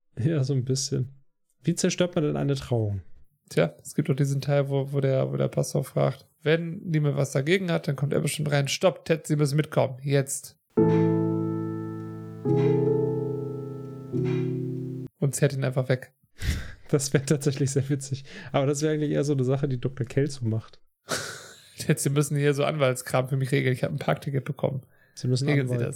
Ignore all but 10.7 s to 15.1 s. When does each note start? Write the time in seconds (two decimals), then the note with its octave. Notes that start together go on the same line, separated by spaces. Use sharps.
10.77 A2 E3 A4
12.45 C3 E3 G#4
12.66 A4
12.87 A4
13.08 G#4
14.13 C3 E3 F#4